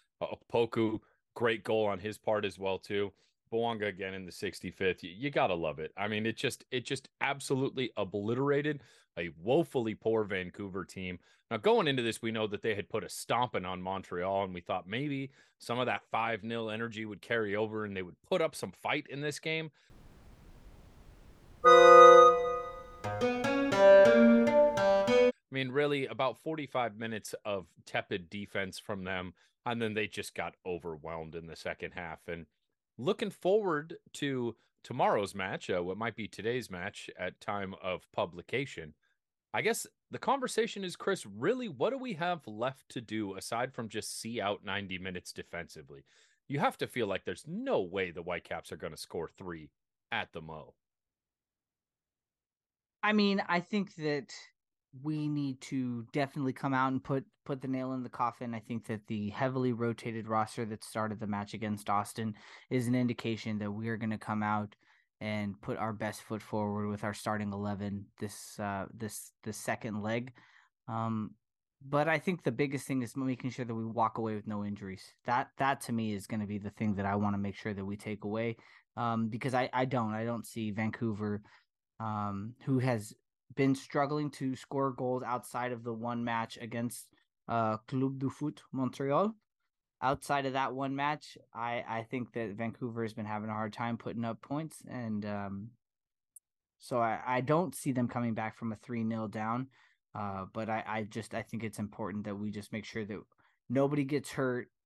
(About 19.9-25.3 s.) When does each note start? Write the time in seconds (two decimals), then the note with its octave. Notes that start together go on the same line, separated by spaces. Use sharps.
21.65 F3 B4 D#6
23.04 G#2
23.21 B3
23.44 C#4
23.72 G3
24.05 A#3
24.47 D4
24.77 G3
25.07 B3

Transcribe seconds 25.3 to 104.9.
I mean, really, about 45 minutes of tepid defense from them, and then they just got overwhelmed in the second half. And looking forward to tomorrow's match, uh, what might be today's match at time of publication. I guess the conversation is, Chris, really, what do we have left to do aside from just see out 90 minutes defensively? You have to feel like there's no way the Whitecaps are going to score three at the Mo. I mean, I think that we need to definitely come out and put put the nail in the coffin. I think that the heavily rotated roster that started the match against Austin is an indication that we are going to come out and put our best foot forward with our starting 11 this uh this the second leg. Um but I think the biggest thing is making sure that we walk away with no injuries. That that to me is going to be the thing that I want to make sure that we take away. Um, because I I don't I don't see Vancouver, um, who has been struggling to score goals outside of the one match against uh Club du Foot Montreal. Outside of that one match, I I think that Vancouver has been having a hard time putting up points, and um, so I I don't see them coming back from a three 0 down. Uh, but I, I just I think it's important that we just make sure that nobody gets hurt